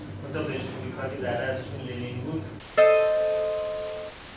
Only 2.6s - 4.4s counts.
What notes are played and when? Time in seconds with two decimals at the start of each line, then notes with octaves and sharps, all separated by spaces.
2.77 A4 C5 D#5